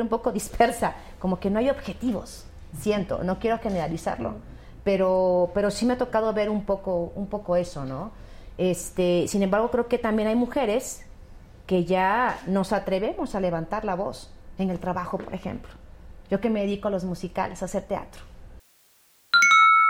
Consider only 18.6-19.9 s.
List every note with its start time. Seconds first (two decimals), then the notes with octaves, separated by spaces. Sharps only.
19.34 F6
19.42 C#7
19.51 E6